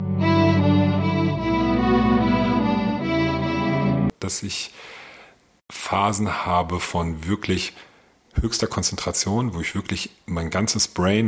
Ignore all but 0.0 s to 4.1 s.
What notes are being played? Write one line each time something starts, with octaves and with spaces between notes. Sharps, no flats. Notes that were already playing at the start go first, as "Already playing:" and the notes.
Already playing: G2 D3 F#3
E4
D4
E4
B1 A2 G3 B3 E4
F#4
E4
D4
E2 C#3 G3 E4
E4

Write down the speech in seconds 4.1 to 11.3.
dass ich Phasen habe von wirklich höchster Konzentration, wo ich wirklich mein ganzes Brain,